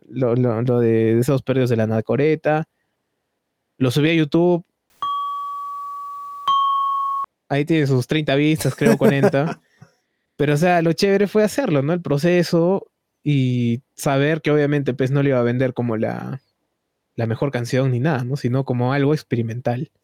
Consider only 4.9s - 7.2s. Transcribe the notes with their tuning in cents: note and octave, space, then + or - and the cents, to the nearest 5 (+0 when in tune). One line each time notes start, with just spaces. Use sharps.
C#6 +45
C#6 -10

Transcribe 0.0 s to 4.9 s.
lo, de esos perdidos de la anacoreta. Lo subí a YouTube.